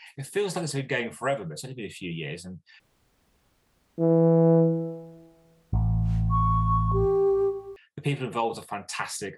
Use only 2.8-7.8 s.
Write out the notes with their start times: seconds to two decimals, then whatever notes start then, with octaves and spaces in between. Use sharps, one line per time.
3.99 E3
5.73 A1
6.31 C#6
6.93 G4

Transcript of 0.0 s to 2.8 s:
It feels like it's been going forever, but it's only been a few years, and